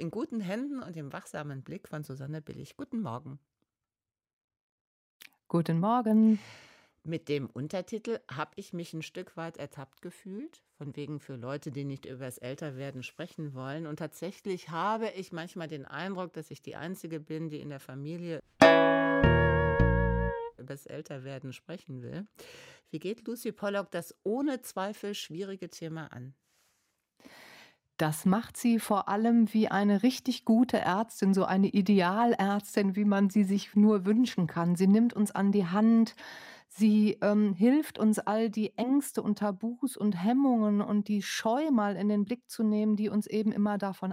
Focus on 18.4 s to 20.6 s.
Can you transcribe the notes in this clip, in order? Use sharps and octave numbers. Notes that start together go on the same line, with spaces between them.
E3 C#4 B4 C#5
D#2 A#2 A#4
A#1